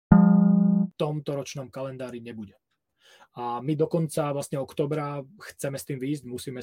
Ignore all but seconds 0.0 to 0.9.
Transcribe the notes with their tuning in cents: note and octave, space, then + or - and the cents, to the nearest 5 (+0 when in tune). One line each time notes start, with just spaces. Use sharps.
F3 +20 G#3 -40